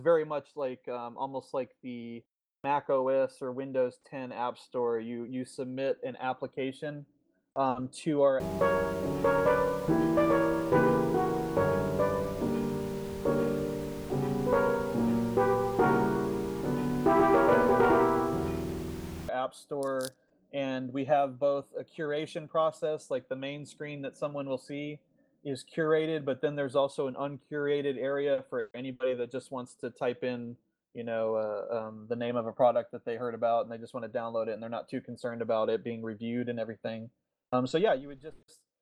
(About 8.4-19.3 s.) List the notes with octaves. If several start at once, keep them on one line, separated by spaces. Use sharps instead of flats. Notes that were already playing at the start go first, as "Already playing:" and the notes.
Already playing: F#2 E3 G3
A#4 C#5
D3 F#3 C#4
A#4 C#5
B4 D5
E3 A#3 E4 G4
D5
A#4 C#5
C#3 E3 A#3 G4 B4
F#4 A#4
F#2 D3 G3 A#4 C#5
B4 D5
D3 G3 A#3 D4
D3 G3 A#3 D4 G4 A#4 C#5
C#3 G3 B3 F#4
B4
A#4 C#5
A#2 F#3 A#3
G4 B4
C#3 G3 A#3 E4 F#4 G4 A#4
D3 F#3 B3
E4 G4
E4 G4
A#4 C#5
B2 A#3 E4 B4 D5
G4 B4
F#4 A#4
E4 G4
E2 D3 F#3